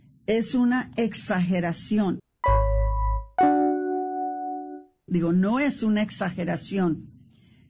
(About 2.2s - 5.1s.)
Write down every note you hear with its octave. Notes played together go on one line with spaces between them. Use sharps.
G#1 C#5 B5
D4 F#4 F#5